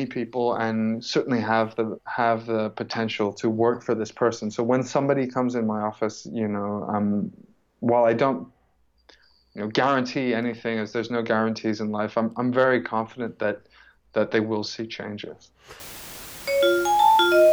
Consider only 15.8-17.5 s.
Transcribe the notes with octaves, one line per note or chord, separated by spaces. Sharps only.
C#5
F4
G#5
A5
F4
D#5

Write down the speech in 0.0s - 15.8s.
people and certainly have the have the potential to work for this person. So when somebody comes in my office, you know, um, while I don't you know guarantee anything, as there's no guarantees in life, I'm I'm very confident that that they will see changes.